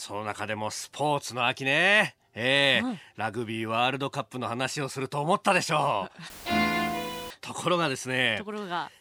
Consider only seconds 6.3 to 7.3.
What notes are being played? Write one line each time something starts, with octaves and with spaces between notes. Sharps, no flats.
E2 A3 D4 F4 F5
B4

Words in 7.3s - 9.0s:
ところがですね。ところが。